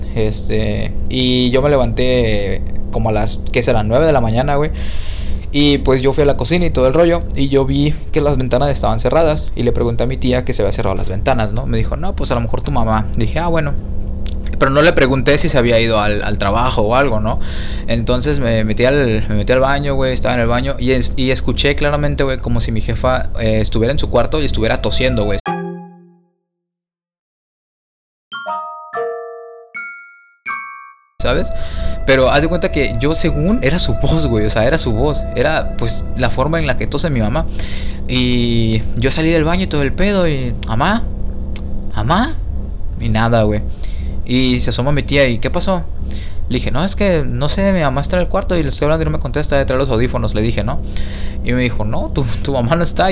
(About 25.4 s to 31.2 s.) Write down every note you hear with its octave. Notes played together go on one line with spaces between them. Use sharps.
F3 G4 G#5
C#6 F6 G7
D#5 F5 A#5 D#6
A#4 E5 F5 D6 E6 A6
F6 C#7
C#6 D6 E6 G6 C#7 D7